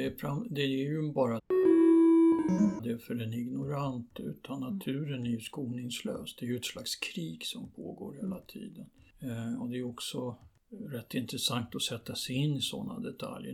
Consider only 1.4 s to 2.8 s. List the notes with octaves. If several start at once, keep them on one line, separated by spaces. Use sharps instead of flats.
F#4
E4
D#4
F#3
G#3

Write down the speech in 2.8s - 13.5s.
det för en ignorant, utan naturen är ju skoningslös. Det är ju ett slags krig som pågår hela tiden. Eh, och det är också rätt intressant att sätta sig in i sådana detaljer